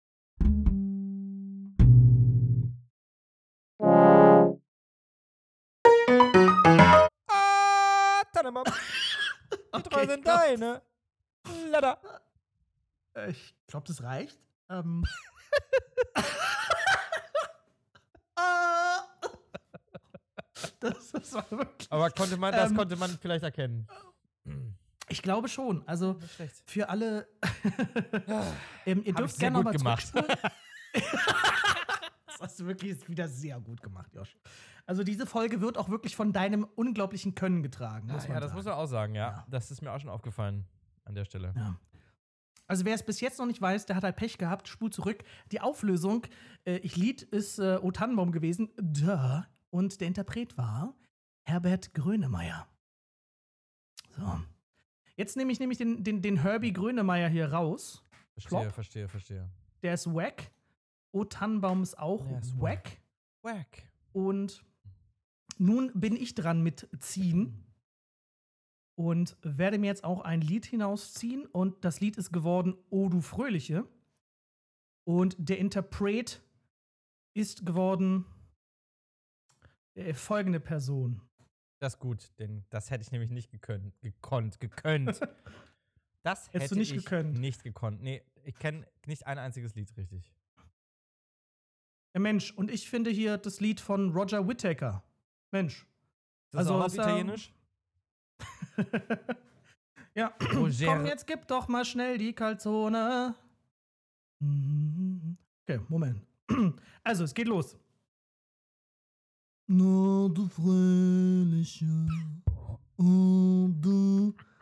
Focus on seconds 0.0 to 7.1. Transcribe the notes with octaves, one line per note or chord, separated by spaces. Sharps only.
D2 G#3
G3
A1 B2
C#3 F3 G3 G#3
A#4
B3
B5
F#3
D#6
E3
F2
D#5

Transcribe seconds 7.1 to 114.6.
Ah, Tannenbaum! Wie treu Okay, sind deine Blätter? Ich glaube, das reicht. Ähm. Das, das war wirklich. Aber konnte man, das Ähm, konnte man vielleicht erkennen. Ich glaube schon. Also für alle. ähm, ihr dürft gerne nochmal gemacht. zurückspulen. Das hast du wirklich wieder sehr gut gemacht, Josh. Also diese Folge wird auch wirklich von deinem unglaublichen Können getragen. Ah, ja, das sagen. muss man auch sagen, ja. Ja. Das ist mir auch schon aufgefallen an der Stelle. Ja. Also wer es bis jetzt noch nicht weiß, der hat halt Pech gehabt, spul zurück. Die Auflösung, äh, ich Lied ist äh, O Tannenbaum gewesen, duh. Und der Interpret war Herbert Grönemeyer. So. Jetzt nehme ich nämlich den, den, den Herbie Grönemeyer hier raus. Verstehe, Flop. verstehe, verstehe. Der ist wack. O Tannenbaum ist auch ist wack. Wack. Und nun bin ich dran mit ziehen und werde mir jetzt auch ein Lied hinausziehen. Und das Lied ist geworden O du Fröhliche. Und der Interpret ist geworden äh, folgende Person. Das ist gut, denn das hätte ich nämlich nicht gekönnt, gekonnt, gekönnt. Das Hättest hätte du nicht ich gekonnt? nicht gekonnt. Nee, ich kenne nicht ein einziges Lied richtig. Äh, Mensch, und ich finde hier das Lied von Roger Whittaker. Mensch. Das Also ist auch auf ist, ähm, Italienisch? ja, Roger- komm, jetzt gib doch mal schnell die Calzone. Mhm. Okay, Moment. Also, es geht los. Na, du Fröhliche, oh, du